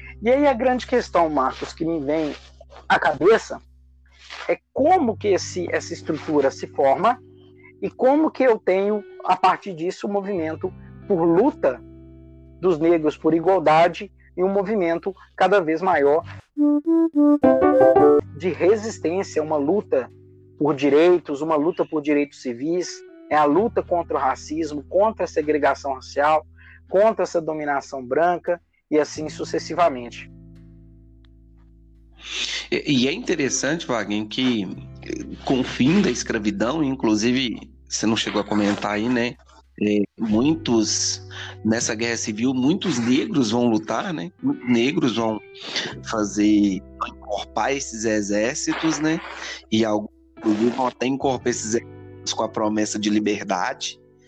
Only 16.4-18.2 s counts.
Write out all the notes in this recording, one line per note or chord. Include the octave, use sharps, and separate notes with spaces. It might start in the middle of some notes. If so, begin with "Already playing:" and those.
D4
E4
D4
C4 E4 C5
D4 F#4
C5
E4 G4
G4
D4 F#4 A4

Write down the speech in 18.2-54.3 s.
de resistência, uma luta por direitos, uma luta por direitos civis, é a luta contra o racismo, contra a segregação racial, contra essa dominação branca e assim sucessivamente. E é interessante, Wagner, que com o fim da escravidão, inclusive, você não chegou a comentar aí, né? É, muitos nessa guerra civil, muitos negros vão lutar, né? Negros vão fazer incorporar esses exércitos, né? E alguns vão até incorporar esses exércitos com a promessa de liberdade.